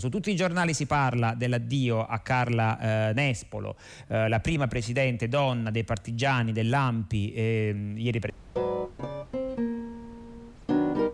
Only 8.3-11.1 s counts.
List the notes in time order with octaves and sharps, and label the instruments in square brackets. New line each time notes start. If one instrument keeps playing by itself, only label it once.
[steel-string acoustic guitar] G#2 F#3 B4 D5
C#3 D5
C4
A#3
D#3 F#3 B3 D4
G3 D#4 G4 A#4